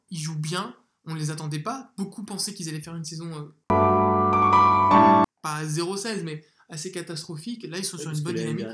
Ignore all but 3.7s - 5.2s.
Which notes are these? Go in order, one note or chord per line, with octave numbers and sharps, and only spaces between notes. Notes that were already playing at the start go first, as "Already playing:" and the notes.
Already playing: G2 F#3 A3 B5 D6
D6
C#6
B5 D6
A2 G3 D4 A5 C#6